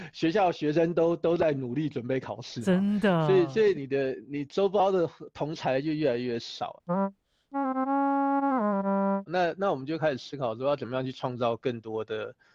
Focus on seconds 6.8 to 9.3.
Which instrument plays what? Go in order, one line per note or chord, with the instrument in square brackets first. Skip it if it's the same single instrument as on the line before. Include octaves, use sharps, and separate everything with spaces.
[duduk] F3
G3
C#4
C4
C4
C#4
C#4
C4
G#3
G3
G3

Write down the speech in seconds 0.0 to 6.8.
学校学生都都在努力准备考试。真的。所以所以你的你周遭的同才就越来越少。